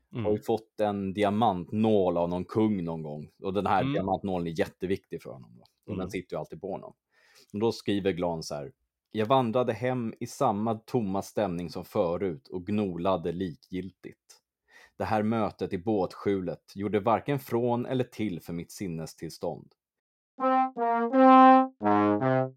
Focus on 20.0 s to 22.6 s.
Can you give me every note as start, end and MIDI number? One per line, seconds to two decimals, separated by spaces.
20.40 20.63 60
20.77 21.03 58
21.12 21.59 60
21.82 22.13 44
22.21 22.41 48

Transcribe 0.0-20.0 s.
mm. har ju fått en diamantnål av någon kung någon gång. Och den här mm. diamantnålen är jätteviktig för honom. Då. Och Den mm. sitter ju alltid på honom. Och då skriver Glan så här. Jag vandrade hem i samma tomma stämning som förut och gnolade likgiltigt. Det här mötet i båtskjulet gjorde varken från eller till för mitt sinnestillstånd.